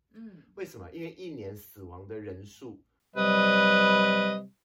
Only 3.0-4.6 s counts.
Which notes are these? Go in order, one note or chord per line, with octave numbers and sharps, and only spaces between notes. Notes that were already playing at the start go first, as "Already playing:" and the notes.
C3 F#3 G3 B4 D#5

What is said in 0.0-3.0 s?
嗯为什么？因为一年死亡的人数